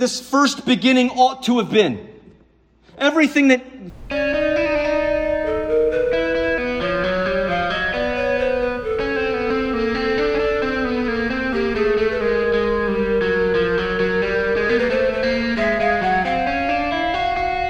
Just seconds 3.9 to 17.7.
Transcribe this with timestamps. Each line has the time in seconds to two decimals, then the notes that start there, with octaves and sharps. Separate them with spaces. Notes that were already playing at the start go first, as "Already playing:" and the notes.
4.11 C#4 D5
4.34 D#4
4.56 E4
4.66 D#4
4.75 D4
4.85 D#4
5.45 A4
5.68 A#4
5.91 B4
6.13 E4
6.35 E4
6.58 B3
6.80 F3 C#5
7.04 F#3
7.26 G3
7.48 F3 F5
7.70 F#3 D#5
7.93 B3 D5
8.15 C#5
8.39 C5
8.60 B4
8.83 A4
9.00 C#4
9.16 C4
9.34 B3
9.50 C4
9.73 A#3
9.95 C4
10.18 D4
10.34 C#4
10.40 D4
10.62 C4
10.85 B3
11.08 A#3
11.30 C4
11.52 A#3 G4
11.75 A3 G#4
11.98 A3 A4
12.10 B4
12.20 G#3 A#4
12.54 G#3
12.87 G3
13.22 F#3
13.55 F3
13.78 F#3
14.00 F#3
14.22 G3
14.56 G#3
14.67 B3 A#4
14.78 A#3 B4
14.90 A3 C5
15.13 C5
15.23 A#3
15.57 G#3 E5
15.80 G#3 F5
16.01 F#3 F#5
16.24 C4 F5
16.47 C#4
16.69 D4
16.92 E4
17.14 F#4
17.37 F#4